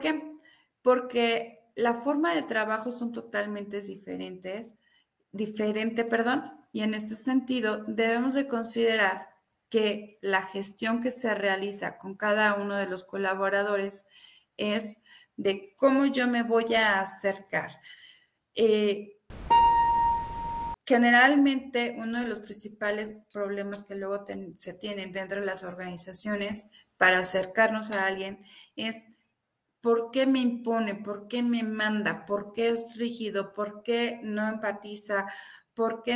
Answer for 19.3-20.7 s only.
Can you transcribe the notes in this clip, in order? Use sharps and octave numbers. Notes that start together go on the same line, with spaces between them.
A#5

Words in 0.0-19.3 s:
qué? Porque la forma de trabajo son totalmente diferentes, diferente, perdón, y en este sentido debemos de considerar que la gestión que se realiza con cada uno de los colaboradores es de cómo yo me voy a acercar. Eh,